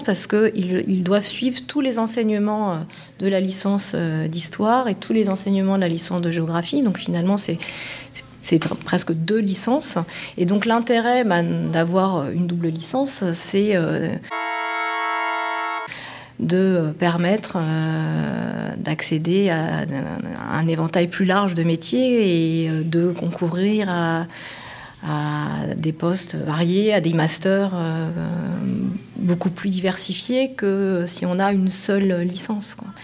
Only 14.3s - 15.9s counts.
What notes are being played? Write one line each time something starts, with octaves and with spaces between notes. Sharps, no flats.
E4 A4 F5 A#5 C#6